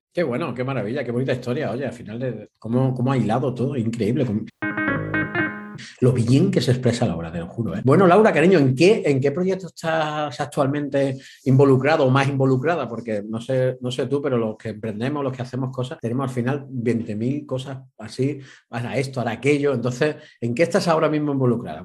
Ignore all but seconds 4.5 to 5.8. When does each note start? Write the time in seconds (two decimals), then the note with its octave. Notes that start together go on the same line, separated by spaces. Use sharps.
4.62 G#3 D#4
4.77 D#4
4.88 G#1 C#4
5.14 G#3 D#4
5.35 F4
5.38 G#3 D#4